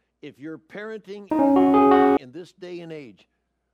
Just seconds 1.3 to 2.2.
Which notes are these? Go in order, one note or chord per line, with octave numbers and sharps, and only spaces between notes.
D#4
C#4
F#4
G#4
F#4